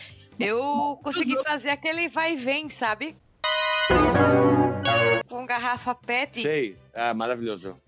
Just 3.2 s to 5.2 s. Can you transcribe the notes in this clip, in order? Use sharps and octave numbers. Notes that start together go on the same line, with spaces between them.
D#5 B5 C6 D#6 F#6
B1 F2 E3 B3
G2 B2 C#4
A#2 C#5 F#6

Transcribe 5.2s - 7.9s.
Com garrafa PET. Sei, é maravilhoso.